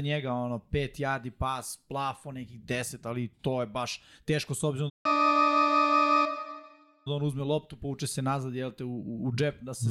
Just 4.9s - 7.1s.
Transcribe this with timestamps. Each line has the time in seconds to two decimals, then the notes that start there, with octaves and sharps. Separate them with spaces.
5.05 D4 D#5